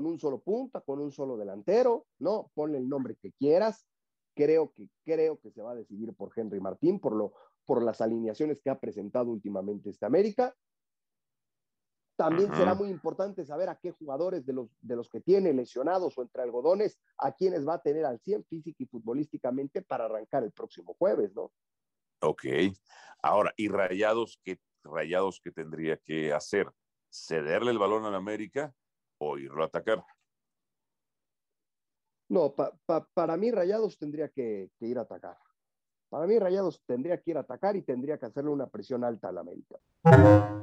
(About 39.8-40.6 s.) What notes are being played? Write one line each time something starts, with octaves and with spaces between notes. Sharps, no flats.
E3
C3
G2
G#2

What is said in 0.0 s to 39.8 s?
un solo punta, con un solo delantero, ¿no? Ponle el nombre que quieras. Creo que, creo que se va a decidir por Henry Martín, por, lo, por las alineaciones que ha presentado últimamente esta América. También será muy importante saber a qué jugadores de los, de los que tiene lesionados o entre algodones, a quienes va a tener al 100 física y futbolísticamente para arrancar el próximo jueves, ¿no? Ok. Ahora, ¿y Rayados qué, Rayados qué tendría que hacer? ¿Cederle el balón a la América o irlo a atacar? No, para mí Rayados tendría que, ir a atacar. Para mí Rayados tendría que ir a atacar y tendría que hacerle una presión alta a la América.